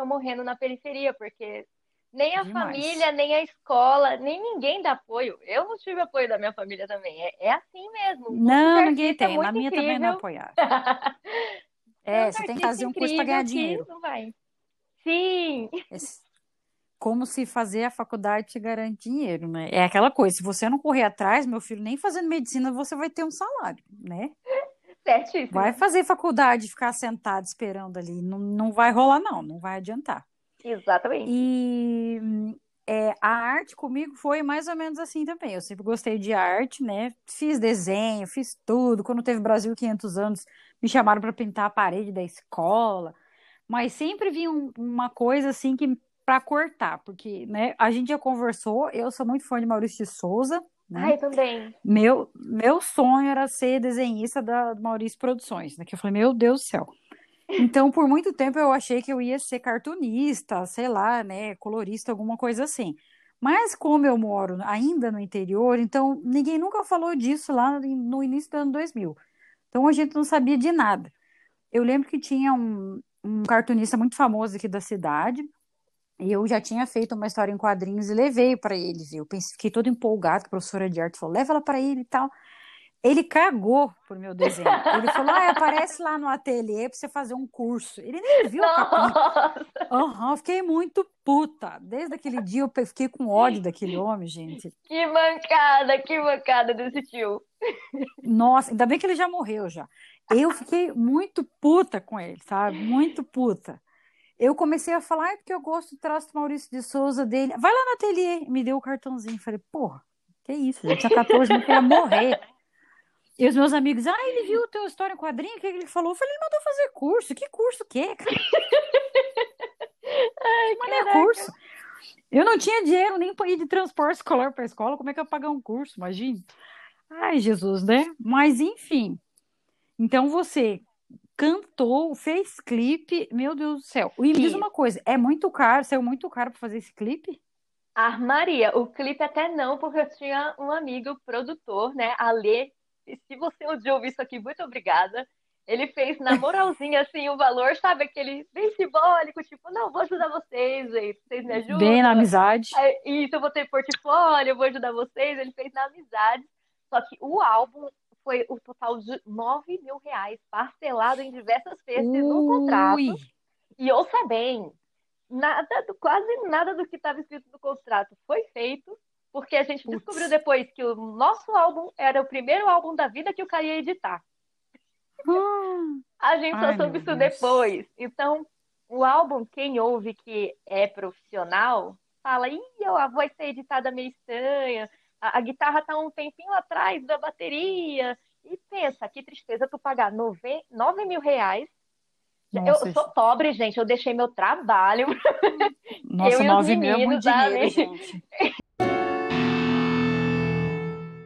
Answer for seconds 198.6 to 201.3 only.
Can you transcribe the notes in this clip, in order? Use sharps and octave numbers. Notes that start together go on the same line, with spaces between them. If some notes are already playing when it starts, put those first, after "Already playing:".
C#4 F4 F#4 A4
E2 B2